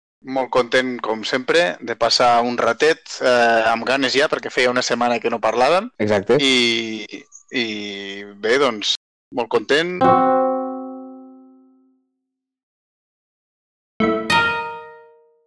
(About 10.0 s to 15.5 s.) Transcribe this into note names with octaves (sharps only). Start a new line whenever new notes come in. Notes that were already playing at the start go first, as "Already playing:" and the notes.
C4 F#4
A3 E4 E5
A#4 D#5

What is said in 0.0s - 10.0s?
molt content, com sempre, de passar un ratet eh, amb ganes ja, perquè feia una setmana que no parlàvem. Exacte. I, i bé, doncs, molt content.